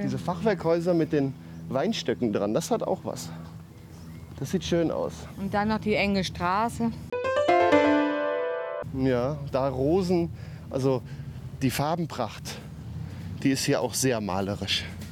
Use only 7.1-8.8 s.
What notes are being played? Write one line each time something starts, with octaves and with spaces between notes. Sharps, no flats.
B4
C5
D5
F4 C5 E5
A4 C5
D4 B4 D5
C5 E5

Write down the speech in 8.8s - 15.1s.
Ja, da Rosen, also die Farbenpracht, die ist hier auch sehr malerisch.